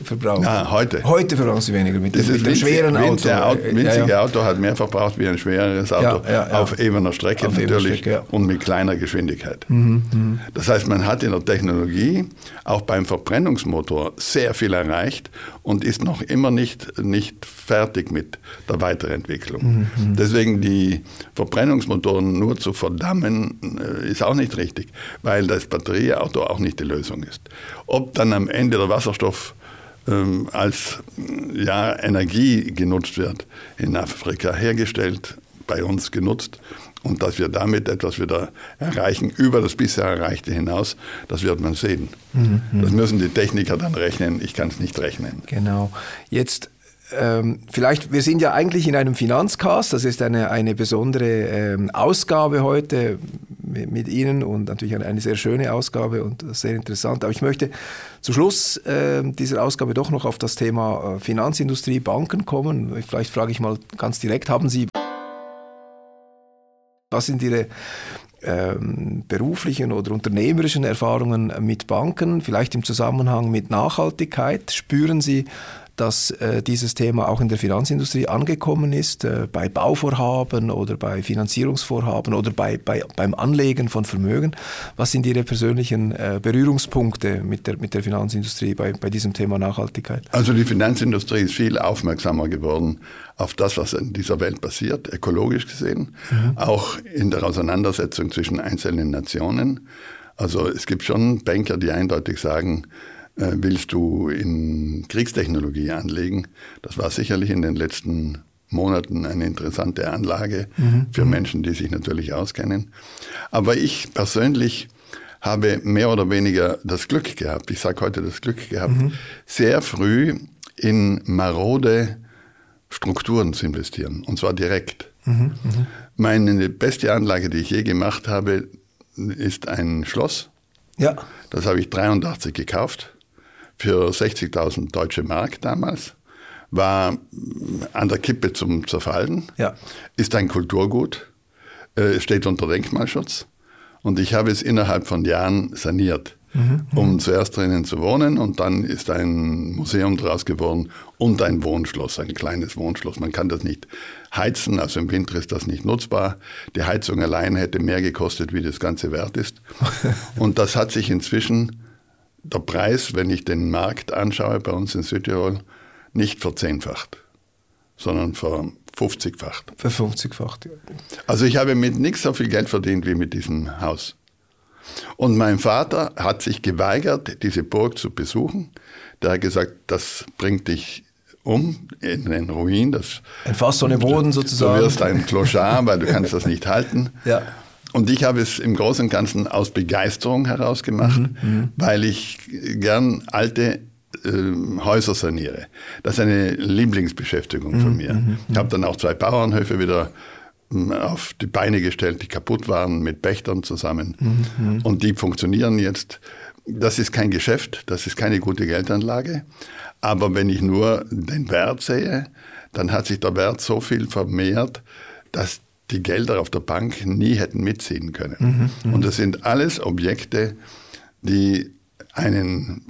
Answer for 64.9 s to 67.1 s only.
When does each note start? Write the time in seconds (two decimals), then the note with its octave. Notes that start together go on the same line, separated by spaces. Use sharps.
64.95 B3 D4 C5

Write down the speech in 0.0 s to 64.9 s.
verbraucht? Ja, heute. Heute verbrauchen Sie weniger mit, mit dem schweren Auto. Auto winzige ja, ja. Auto hat mehr verbraucht wie ein schweres Auto auf ebener Strecke auf natürlich Strecke, und mit kleiner Geschwindigkeit. Mhm, mh. Das heißt, man hat in der Technologie auch beim Verbrennungsmotor sehr viel erreicht und ist noch immer nicht, nicht fertig mit der Weiterentwicklung. Mhm, mh. Deswegen die Verbrennungsmotoren nur zu verdammen, äh, ist auch nicht richtig, weil das Batterieauto auch nicht die Lösung ist. Ob dann am Ende der Wasserstoff ähm, als ja, Energie genutzt wird, in Afrika hergestellt, bei uns genutzt und dass wir damit etwas wieder erreichen, über das bisher Erreichte hinaus, das wird man sehen. Mhm. Das müssen die Techniker dann rechnen, ich kann es nicht rechnen. Genau. Jetzt ähm, vielleicht, wir sind ja eigentlich in einem Finanzcast, das ist eine, eine besondere ähm, Ausgabe heute mit, mit, Ihnen und natürlich eine, eine, sehr schöne Ausgabe und sehr interessant. Aber ich möchte zu Schluss äh, dieser Ausgabe doch noch auf das Thema äh, Finanzindustrie, Banken kommen. Vielleicht frage ich mal ganz direkt, haben Sie,